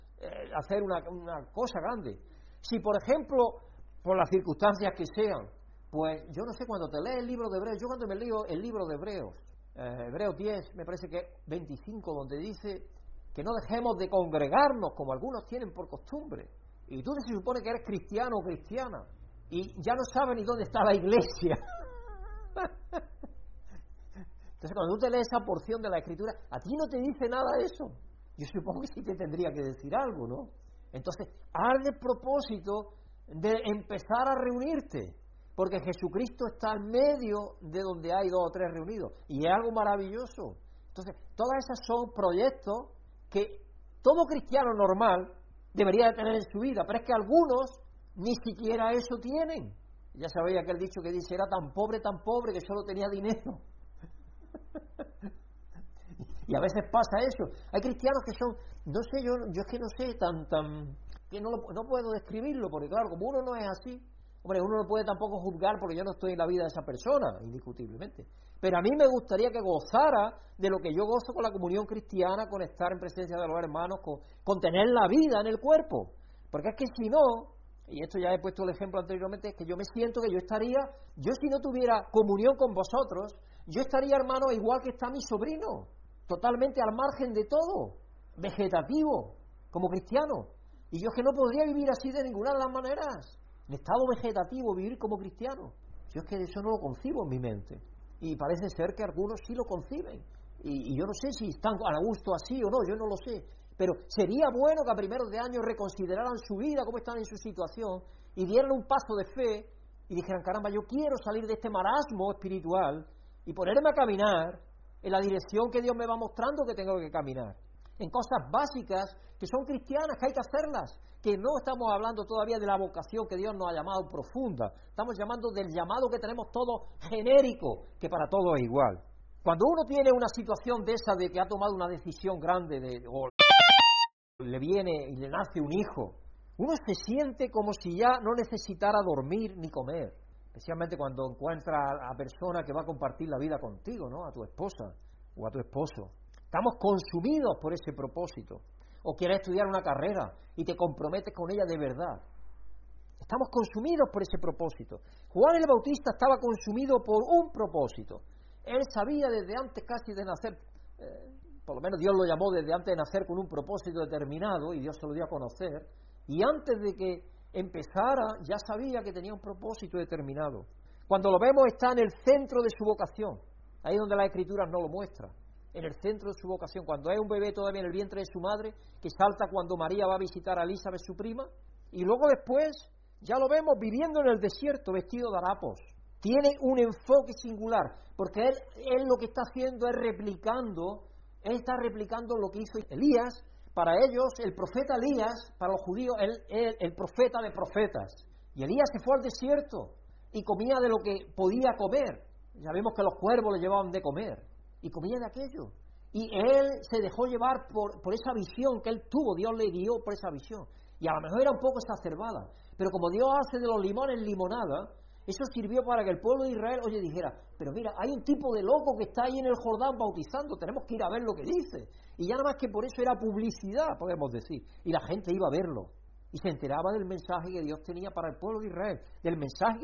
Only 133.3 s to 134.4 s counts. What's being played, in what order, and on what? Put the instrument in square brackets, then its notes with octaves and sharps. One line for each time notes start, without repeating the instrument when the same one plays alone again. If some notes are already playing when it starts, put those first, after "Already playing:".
[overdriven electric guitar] D5
G5
F5
G5
A#5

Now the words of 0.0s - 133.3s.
eh, hacer una, cosa grande. Si, por ejemplo, por las circunstancias que sean, pues yo no sé, cuando te lees el libro de Hebreos, yo cuando me leo el libro de Hebreos, eh, Hebreos 10, me parece que 25, donde dice que no dejemos de congregarnos como algunos tienen por costumbre. Y tú se supone que eres cristiano o cristiana y ya no sabes ni dónde está la iglesia. Entonces, cuando tú te lees esa porción de la Escritura, a ti no te dice nada eso. Yo supongo que sí te tendría que decir algo, ¿no? Entonces, haz el propósito de empezar a reunirte, porque Jesucristo está en medio de donde hay dos o tres reunidos, y es algo maravilloso. Entonces, todas esas son proyectos que todo cristiano normal debería de tener en su vida, pero es que algunos ni siquiera eso tienen. Ya sabéis aquel dicho que dice, era tan pobre, tan pobre que solo tenía dinero. y a veces pasa eso. Hay cristianos que son, no sé, yo, yo es que no sé, tan, tan, que no, no puedo describirlo, porque claro, como uno no es así, hombre, uno no puede tampoco juzgar porque yo no estoy en la vida de esa persona, indiscutiblemente. Pero a mí me gustaría que gozara de lo que yo gozo con la comunión cristiana, con estar en presencia de los hermanos, con, con tener la vida en el cuerpo. Porque es que si no, y esto ya he puesto el ejemplo anteriormente, es que yo me siento que yo estaría, yo si no tuviera comunión con vosotros, yo estaría, hermano, igual que está mi sobrino, totalmente al margen de todo, vegetativo, como cristiano. Y yo es que no podría vivir así de ninguna de las maneras, en estado vegetativo, vivir como cristiano. Yo es que eso no lo concibo en mi mente. Y parece ser que algunos sí lo conciben. Y, y yo no sé si están a gusto así o no, yo no lo sé. Pero sería bueno que a primeros de año reconsideraran su vida, cómo están en su situación, y dieran un paso de fe y dijeran, caramba, yo quiero salir de este marasmo espiritual y ponerme a caminar en la dirección que Dios me va mostrando que tengo que caminar. En cosas básicas que son cristianas, que hay que hacerlas, que no estamos hablando todavía de la vocación que Dios nos ha llamado profunda, estamos llamando del llamado que tenemos todo genérico, que para todos es igual. Cuando uno tiene una situación de esa de que ha tomado una decisión grande o